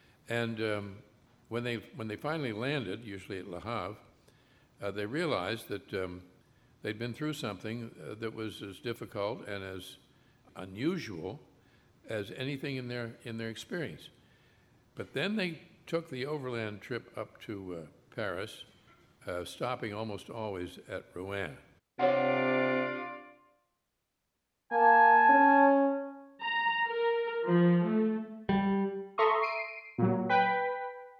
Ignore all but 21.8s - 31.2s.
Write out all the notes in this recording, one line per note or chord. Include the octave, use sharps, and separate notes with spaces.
C3 D4 F4 C#5 D5 F#5
A#3 G#5 A5
C#4
A#5
A#4
F3
A3
G3
A4 E5 A#5 C6 C#6 D#6
C7 D7 D#7
A#2 F#3
B4 G5 B6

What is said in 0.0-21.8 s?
And um, when, they, when they finally landed, usually at Le Havre, uh, they realized that um, they'd been through something uh, that was as difficult and as unusual as anything in their, in their experience. But then they took the overland trip up to uh, Paris uh, stopping almost always at Rouen,